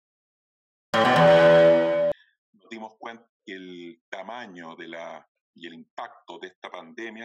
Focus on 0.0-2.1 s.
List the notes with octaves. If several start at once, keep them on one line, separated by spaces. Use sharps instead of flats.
A2
B2
E2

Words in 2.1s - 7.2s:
nos dimos cuenta que el tamaño de la y el impacto de esta pandemia